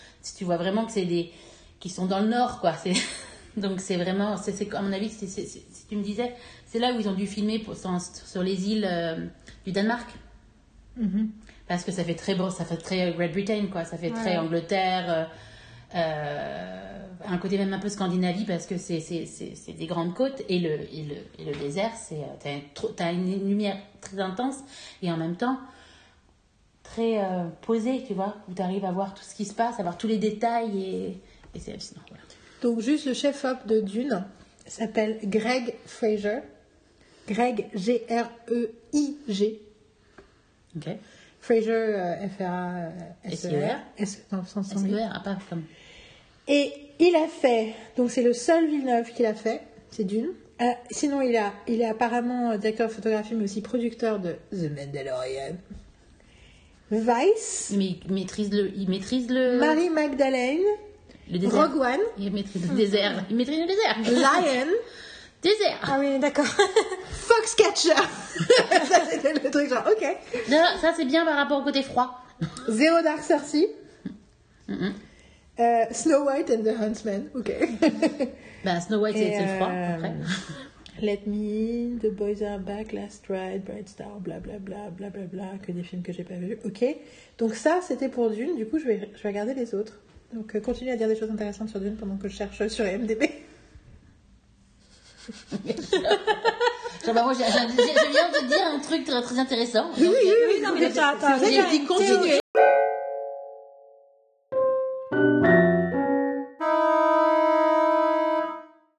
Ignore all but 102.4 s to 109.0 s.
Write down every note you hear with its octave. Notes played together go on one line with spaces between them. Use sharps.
A4 C5 C#5 F5 F#5 G#5
C5
B2 D4 G4 F#6
F2 F#4 E5 A6 A#6
C#4 B4
D#4 E4